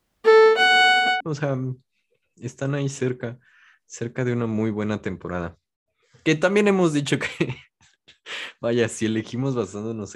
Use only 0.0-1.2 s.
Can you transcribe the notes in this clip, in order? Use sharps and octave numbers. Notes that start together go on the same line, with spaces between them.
A4
F#5